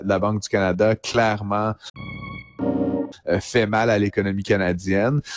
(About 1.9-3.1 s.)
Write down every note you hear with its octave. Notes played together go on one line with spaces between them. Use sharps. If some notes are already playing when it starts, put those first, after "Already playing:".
B1 G2 C#6
C2 F2 A#2 C#4 D4 A#4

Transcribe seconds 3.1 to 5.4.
euh, fait mal à l'économie canadienne